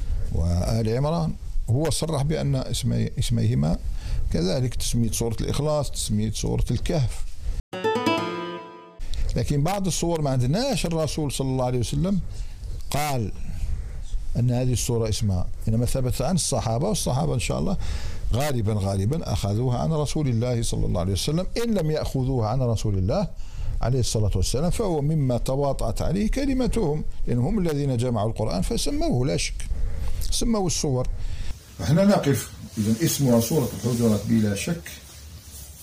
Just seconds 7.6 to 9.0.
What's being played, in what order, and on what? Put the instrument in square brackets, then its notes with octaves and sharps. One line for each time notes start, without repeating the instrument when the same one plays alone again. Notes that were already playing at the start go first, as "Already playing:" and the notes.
[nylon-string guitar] F#3
A4
B3
E4
F3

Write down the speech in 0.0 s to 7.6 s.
وآل عمران. هو صرح بأن اسمي اسميهما كذلك تسمية سورة الإخلاص تسمية سورة الكهف.